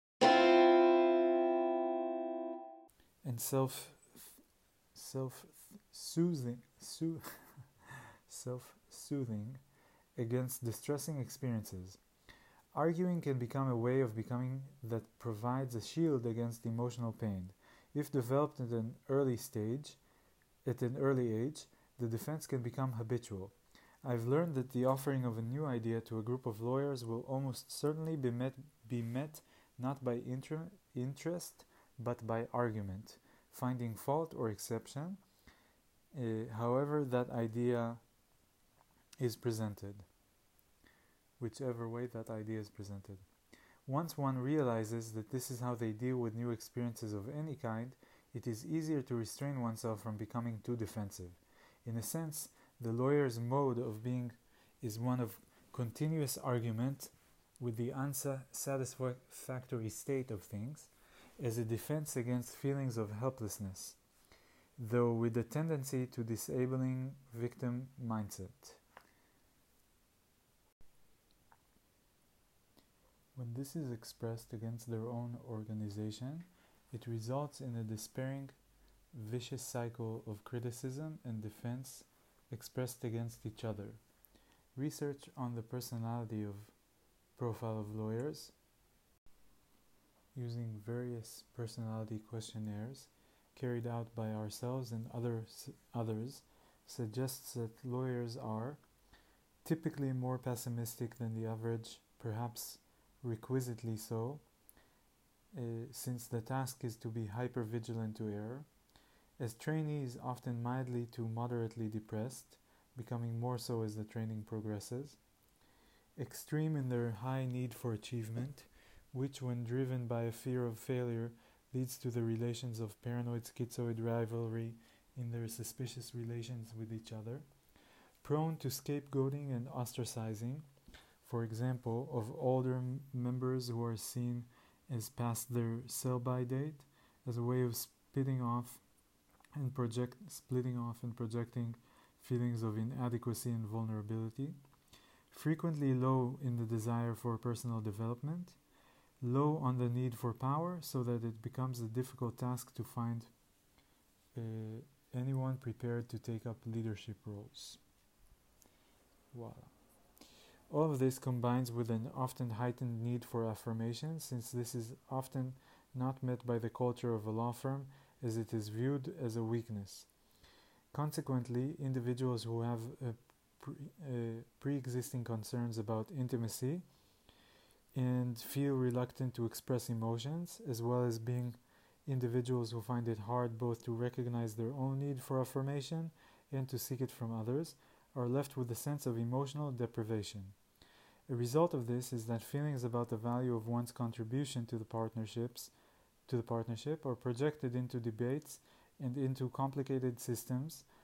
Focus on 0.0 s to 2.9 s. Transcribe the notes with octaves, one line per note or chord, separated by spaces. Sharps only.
C4 E4 F4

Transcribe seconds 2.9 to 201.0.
and self self soothing self soothing against distressing experiences. Arguing can become a way of becoming that provides a shield against emotional pain. If developed at an early stage, at an early age, the defense can become habitual. I've learned that the offering of a new idea to a group of lawyers will almost certainly be met, be met not by inter- interest but by argument, finding fault or exception, uh, however that idea is presented, whichever way that idea is presented. Once one realizes that this is how they deal with new experiences of any kind, it is easier to restrain oneself from becoming too defensive. In a sense, the lawyer's mode of being is one of continuous argument with the unsatisfactory state of things as a defense against feelings of helplessness, though with a tendency to disabling victim mindset. When this is expressed against their own organization, it results in a despairing, vicious cycle of criticism and defense expressed against each other. Research on the personality of profile of lawyers using various personality questionnaires carried out by ourselves and others, others suggests that lawyers are typically more pessimistic than the average, perhaps requisitely so, uh, since the task is to be hyper vigilant to error. As trainees, often mildly to moderately depressed, becoming more so as the training progresses. Extreme in their high need for achievement, which, when driven by a fear of failure, leads to the relations of paranoid schizoid rivalry in their suspicious relations with each other. Prone to scapegoating and ostracizing, for example, of older members who are seen as past their sell by date as a way of splitting off and project splitting off and projecting feelings of inadequacy and vulnerability. Frequently low in the desire for personal development. Low on the need for power so that it becomes a difficult task to find uh, anyone prepared to take up leadership roles. Voila all of this combines with an often heightened need for affirmation, since this is often not met by the culture of a law firm as it is viewed as a weakness. Consequently, individuals who have uh, pre uh, existing concerns about intimacy and feel reluctant to express emotions, as well as being individuals who find it hard both to recognize their own need for affirmation and to seek it from others, are left with a sense of emotional deprivation. A result of this is that feelings about the value of one's contribution to the partnerships to the partnership are projected into debates and into complicated systems